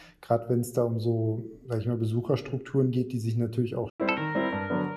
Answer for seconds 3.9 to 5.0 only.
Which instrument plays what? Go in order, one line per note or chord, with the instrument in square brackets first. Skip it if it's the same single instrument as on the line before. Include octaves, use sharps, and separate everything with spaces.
[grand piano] G3 C4 E4
[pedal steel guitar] A4
[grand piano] D#3 [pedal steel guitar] A#4
[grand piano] G3 C4 E4
G2
D3 F#3 B3 D4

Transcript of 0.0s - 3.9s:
gerade wenn es da um so, sag ich mal, Besucherstrukturen geht, die sich natürlich auch